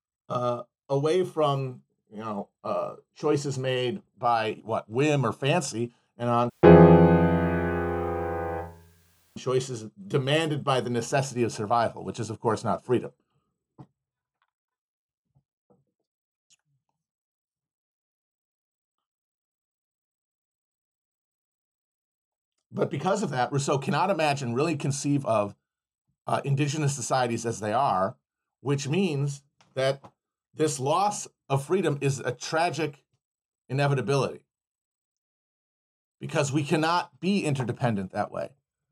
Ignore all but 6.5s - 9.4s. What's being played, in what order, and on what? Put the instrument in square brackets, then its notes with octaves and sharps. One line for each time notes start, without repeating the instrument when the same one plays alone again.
[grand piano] F2 E3 F3 G#4 C5